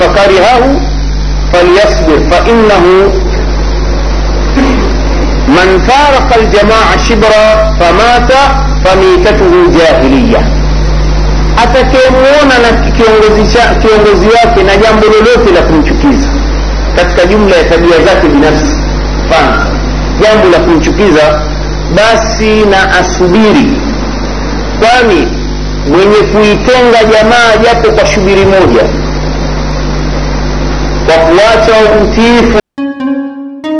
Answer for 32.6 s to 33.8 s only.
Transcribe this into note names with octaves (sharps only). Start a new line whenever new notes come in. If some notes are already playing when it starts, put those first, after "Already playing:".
C#4
C4
C#4
D#4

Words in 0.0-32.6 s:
فكرهه فليصبر فإنه من فارق الجماعة شبرا فمات فميتته جاهلية. atakemwona na kiongozi cha kiongozi wake na jambo lolote la kumchukiza mfano jambo la kumchukiza basi na asubiri. Kwani mwenye kuitenga jamaa japo kwa shubiri moja kwa kuacha utiifu